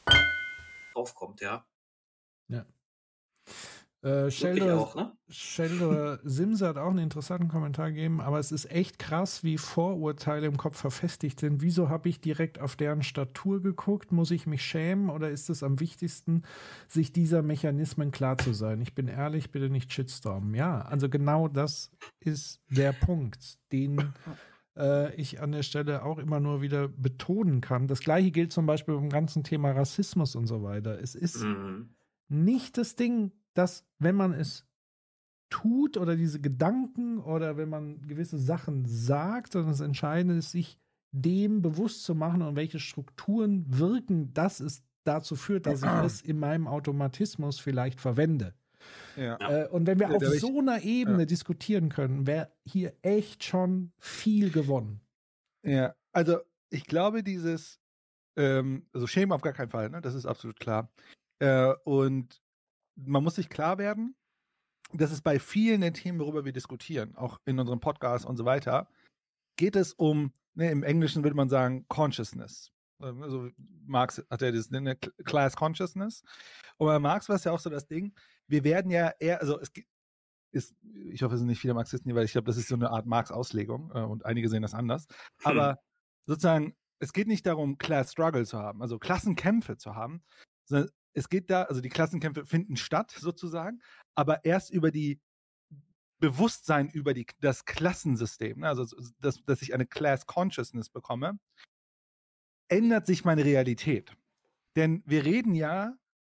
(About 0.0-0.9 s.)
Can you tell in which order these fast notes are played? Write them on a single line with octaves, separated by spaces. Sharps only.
F#6 G7 C7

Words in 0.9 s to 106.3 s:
drauf kommt, ja. Ja. Äh, Sheldon, auch, ne? Sheldon Simse hat auch einen interessanten Kommentar gegeben, aber es ist echt krass, wie Vorurteile im Kopf verfestigt sind. Wieso habe ich direkt auf deren Statur geguckt? Muss ich mich schämen oder ist es am wichtigsten, sich dieser Mechanismen klar zu sein? Ich bin ehrlich, bitte nicht Shitstorm. Ja, also genau das ist der Punkt, den äh, ich an der Stelle auch immer nur wieder betonen kann. Das gleiche gilt zum Beispiel beim ganzen Thema Rassismus und so weiter. Es ist mhm. nicht das Ding, dass wenn man es tut oder diese Gedanken oder wenn man gewisse Sachen sagt, sondern das Entscheidende ist, sich dem bewusst zu machen und welche Strukturen wirken, dass es dazu führt, dass ich es in meinem Automatismus vielleicht verwende. Ja. Äh, und wenn wir ja, auf so einer Ebene ja. diskutieren können, wäre hier echt schon viel gewonnen. Ja, also ich glaube, dieses, ähm, also Shame auf gar keinen Fall, ne? das ist absolut klar. Äh, und man muss sich klar werden, dass es bei vielen der Themen, worüber wir diskutieren, auch in unserem Podcast und so weiter, geht es um, ne, im Englischen würde man sagen, Consciousness. Also Marx hat ja das ne, Class Consciousness. Und bei Marx war es ja auch so das Ding, wir werden ja eher, also es ist, ich hoffe, es sind nicht viele Marxisten hier, weil ich glaube, das ist so eine Art Marx-Auslegung äh, und einige sehen das anders. Hm. Aber sozusagen, es geht nicht darum, Class Struggle zu haben, also Klassenkämpfe zu haben, sondern es geht da, also die Klassenkämpfe finden statt sozusagen, aber erst über die Bewusstsein über die, das Klassensystem, ne, also dass, dass ich eine Class Consciousness bekomme, ändert sich meine Realität. Denn wir reden ja